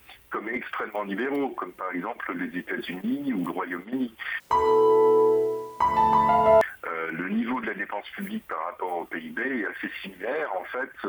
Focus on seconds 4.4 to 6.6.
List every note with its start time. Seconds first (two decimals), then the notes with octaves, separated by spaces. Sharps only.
4.51 B2 B3 E4 A4 B5
5.80 D3 F3 A3 B5
5.97 A5
6.13 B5
6.29 F5
6.46 E5